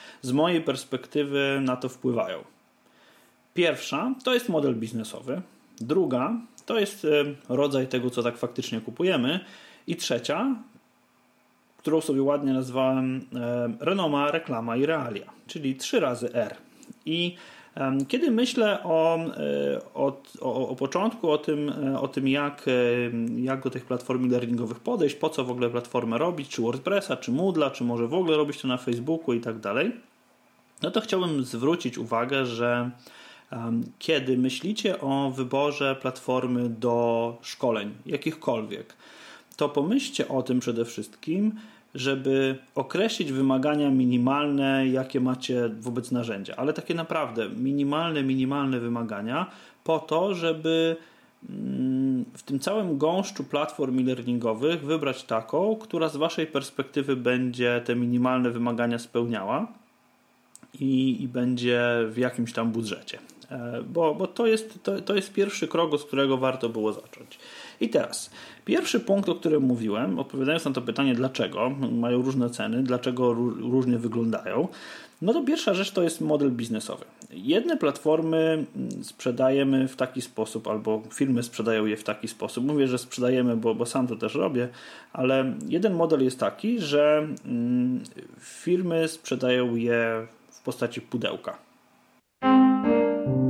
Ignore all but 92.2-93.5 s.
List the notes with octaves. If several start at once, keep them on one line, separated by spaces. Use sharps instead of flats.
G#3 C4
A#3 D4
C3